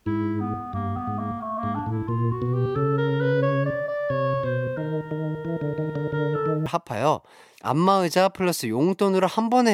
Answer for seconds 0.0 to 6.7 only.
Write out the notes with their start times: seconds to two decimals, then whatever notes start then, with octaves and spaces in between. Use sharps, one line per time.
0.06 G#2 E4
0.40 B3
0.73 G2 A#3
0.97 B3
1.07 G#2
1.19 A#3
1.41 A3
1.58 A#3
1.63 G#2
1.75 D4
1.86 A2 E4
2.08 A#2 F4
2.31 F#4
2.42 B2
2.53 G4
2.75 C#3 A4
2.98 A#4
3.20 B4
3.42 C#5
3.66 D5
3.88 D5
4.09 C3 C#5
4.43 B2 C5
4.77 D#3 A#4
5.11 D#3
5.45 E3
5.61 D3
5.78 D#3
5.95 D3
6.12 D3 A#4
6.34 A4
6.46 D#3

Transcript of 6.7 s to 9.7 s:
합하여 안마의자 플러스 용돈으로 한 번에